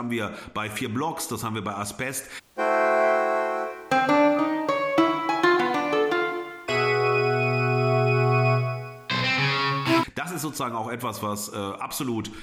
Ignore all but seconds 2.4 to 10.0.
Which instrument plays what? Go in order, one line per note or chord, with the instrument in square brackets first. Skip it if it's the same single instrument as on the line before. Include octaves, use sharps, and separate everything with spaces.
[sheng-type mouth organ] A3 E4 F#4 C5 G5
[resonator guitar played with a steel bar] C4
D4
D#4
C#5
E4
G#5
F4
B3
D4
A4
F4
[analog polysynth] B2 G#4 E5 F#5 C#6 D#7
[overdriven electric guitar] B1 C5
C4
C#3
[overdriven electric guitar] C3 [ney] E4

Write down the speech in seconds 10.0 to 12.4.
Das ist sozusagen auch etwas, was äh, absolut